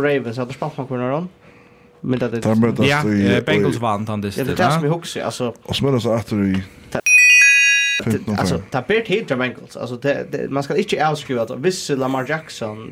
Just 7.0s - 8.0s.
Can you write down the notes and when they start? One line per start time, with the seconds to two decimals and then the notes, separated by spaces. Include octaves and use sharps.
7.06 D#7
7.18 B6
7.30 F7
7.41 G#6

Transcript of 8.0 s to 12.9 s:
Alltså, ta bert hit till Bengals. Alltså, det man ska inte avskriva att visst Lamar Jackson,